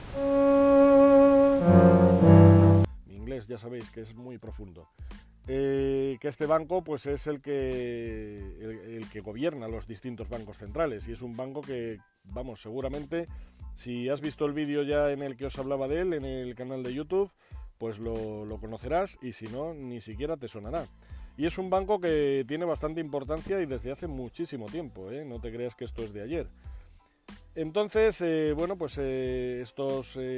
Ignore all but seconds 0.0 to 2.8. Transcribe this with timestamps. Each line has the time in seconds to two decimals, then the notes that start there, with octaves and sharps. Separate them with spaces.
0.17 C#4
1.62 F#2 F3
2.20 G2 E3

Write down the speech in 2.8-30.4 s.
Mi inglés ya sabéis que es muy profundo. Eh, que este banco pues es el que el, que gobierna los distintos bancos centrales y es un banco que vamos seguramente si has visto el vídeo ya en el que os hablaba de él en el canal de YouTube pues lo, conocerás y si no ni siquiera te sonará y es un banco que tiene bastante importancia y desde hace muchísimo tiempo ¿eh? no te creas que esto es de ayer entonces, eh, bueno, pues eh, estos